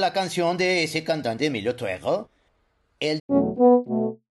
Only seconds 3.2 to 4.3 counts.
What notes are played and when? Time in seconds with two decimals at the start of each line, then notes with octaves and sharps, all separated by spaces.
3.29 E2 B2 F#3 A3 C#4
3.57 B3
3.87 B2 A3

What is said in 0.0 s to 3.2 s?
la canción de ese cantante Emilio Tuero, el